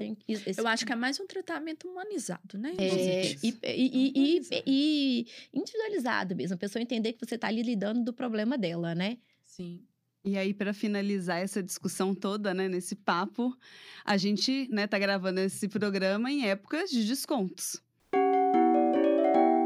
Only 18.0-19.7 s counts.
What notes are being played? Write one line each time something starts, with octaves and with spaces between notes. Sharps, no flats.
C#4 G4 F#5
F#5
B3 E4 G4 F#5
D5
C#4 E4 G4 C#5
D5
E5
F#5
B3 E4 G4 G5